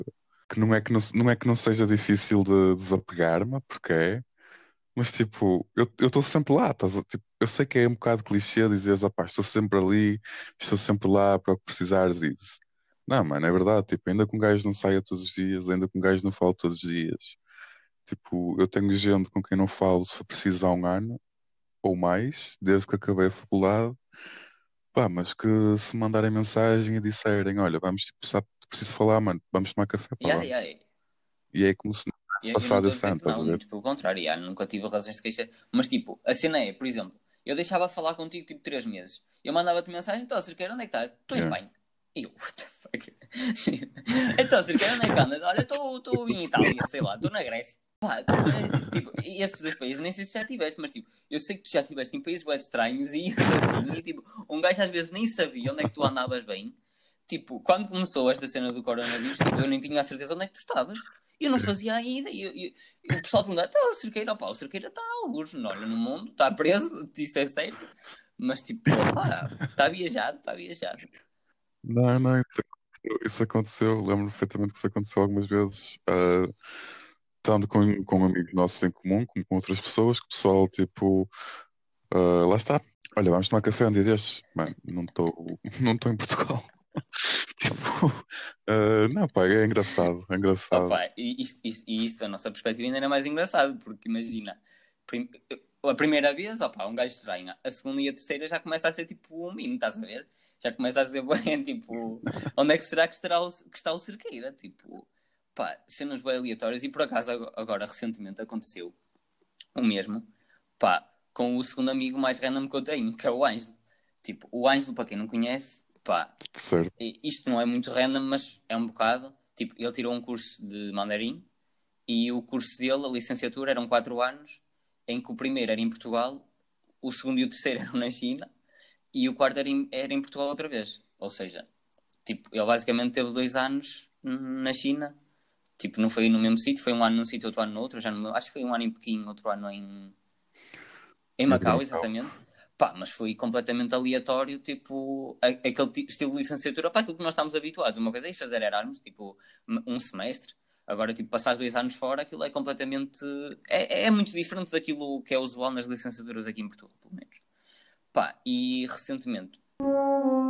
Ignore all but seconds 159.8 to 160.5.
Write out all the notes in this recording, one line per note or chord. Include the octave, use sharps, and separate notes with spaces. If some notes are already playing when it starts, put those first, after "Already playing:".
Already playing: C#4
C4